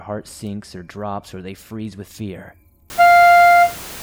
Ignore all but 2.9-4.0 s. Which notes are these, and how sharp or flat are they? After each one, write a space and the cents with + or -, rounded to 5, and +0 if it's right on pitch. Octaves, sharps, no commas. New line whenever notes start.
F5 +0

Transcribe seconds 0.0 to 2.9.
heart sinks or drops or they freeze with fear,